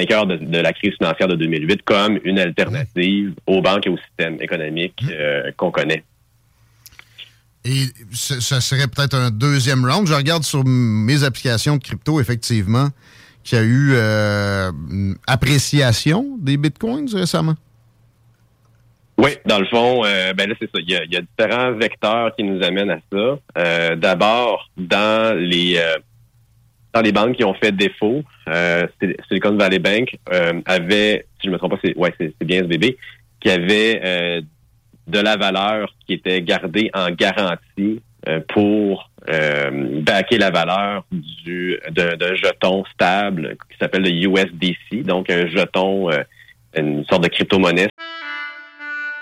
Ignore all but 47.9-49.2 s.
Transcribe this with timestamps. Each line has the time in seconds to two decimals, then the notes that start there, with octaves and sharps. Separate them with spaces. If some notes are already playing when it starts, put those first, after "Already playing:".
47.99 E4
48.22 D4
48.79 D4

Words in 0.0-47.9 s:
cœur de, la crise financière de 2008 comme une alternative aux banques et au système économique euh, qu'on connaît. Et ce, serait peut-être un deuxième round. Je regarde sur mes applications de crypto, effectivement, qu'il y a eu euh, appréciation des bitcoins récemment. Oui, dans le fond, euh, ben là, c'est ça. Il y, a, différents vecteurs qui nous amènent à ça. D'abord, dans les dans les banques qui ont fait défaut, Silicon Valley Bank avait, si je me trompe pas, c'est ouais, c'est bien SBB, qui avait de la valeur qui était gardée en garantie euh, pour euh, backer la valeur du d'un jeton stable qui s'appelle le USDC, donc un jeton, euh, une sorte de crypto-monnaie,